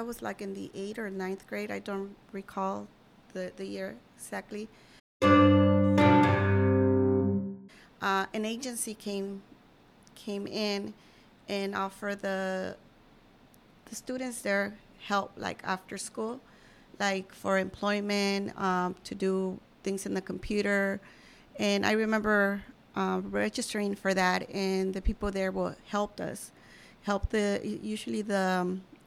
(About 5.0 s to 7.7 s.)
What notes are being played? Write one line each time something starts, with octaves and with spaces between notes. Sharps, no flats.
G2 D4 C5
B2 F3 D4
G2 C3